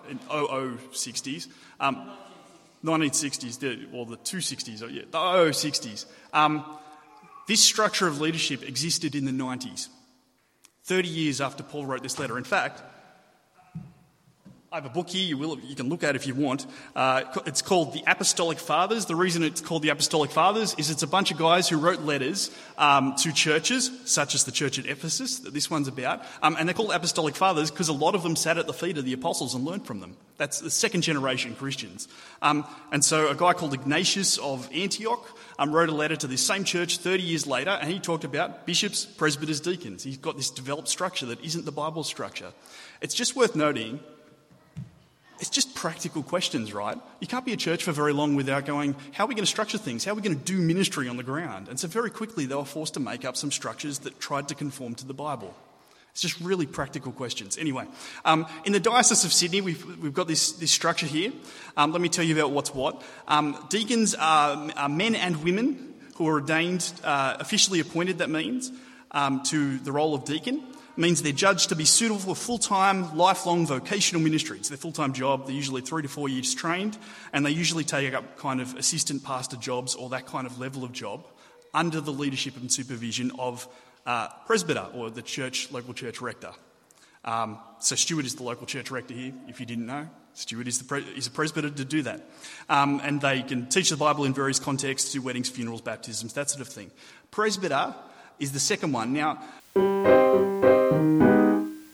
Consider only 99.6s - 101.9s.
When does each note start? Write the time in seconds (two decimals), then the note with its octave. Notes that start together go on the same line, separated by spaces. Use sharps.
99.76 G3
100.04 C4 G4 C5 D#5
100.33 G3
100.62 C4 G4 C5 D#5
100.91 D#3
101.20 G#3 B3 D#4 G4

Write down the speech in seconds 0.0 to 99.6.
In 0060s. Um, 1960s, or the 260s, or yeah, the 0060s. Um, this structure of leadership existed in the 90s, 30 years after Paul wrote this letter. In fact, I have a book here you, will, you can look at if you want. Uh, it's called The Apostolic Fathers. The reason it's called The Apostolic Fathers is it's a bunch of guys who wrote letters um, to churches, such as the church at Ephesus, that this one's about. Um, and they're called Apostolic Fathers because a lot of them sat at the feet of the apostles and learned from them. That's the second generation Christians. Um, and so a guy called Ignatius of Antioch um, wrote a letter to this same church 30 years later, and he talked about bishops, presbyters, deacons. He's got this developed structure that isn't the Bible structure. It's just worth noting it's just practical questions, right? You can't be a church for very long without going, how are we going to structure things? How are we going to do ministry on the ground? And so, very quickly, they were forced to make up some structures that tried to conform to the Bible. It's just really practical questions. Anyway, um, in the Diocese of Sydney, we've, we've got this, this structure here. Um, let me tell you about what's what. Um, deacons are, are, men and women who are ordained, uh, officially appointed, that means, um, to the role of deacon means they're judged to be suitable for full time, lifelong vocational ministry. It's their full time job. They're usually three to four years trained, and they usually take up kind of assistant pastor jobs or that kind of level of job under the leadership and supervision of uh, presbyter or the church, local church rector. Um, so, Stuart is the local church rector here, if you didn't know. Stuart is, the pre- is a presbyter to do that. Um, and they can teach the Bible in various contexts, do weddings, funerals, baptisms, that sort of thing. Presbyter is the second one. Now,